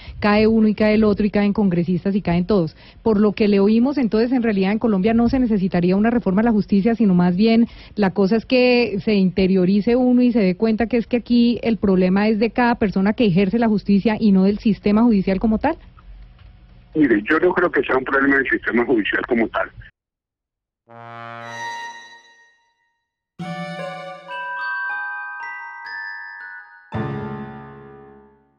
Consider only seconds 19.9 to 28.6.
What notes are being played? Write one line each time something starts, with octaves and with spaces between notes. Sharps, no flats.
A#2
A#5 B6
E3 F3 D5 F#5
C#5 C6
B5 G6 E7 F#7
C#6 D#6 G6
G#5 D#6
A#5 B6
G#6 A6
F#6
C#2 A3 A5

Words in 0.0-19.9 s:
cae uno y cae el otro y caen congresistas y caen todos. Por lo que le oímos entonces en realidad en Colombia no se necesitaría una reforma a la justicia sino más bien la cosa es que se interiorice uno y se dé cuenta que es que aquí el problema es de cada persona que ejerce la justicia y no del sistema judicial como tal. Mire, yo no creo que sea un problema del sistema judicial como tal.